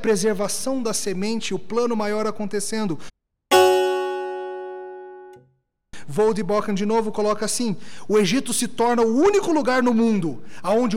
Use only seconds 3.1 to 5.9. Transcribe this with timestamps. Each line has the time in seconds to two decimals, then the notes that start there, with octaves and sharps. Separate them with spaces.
3.52 C#4 F#4 F#5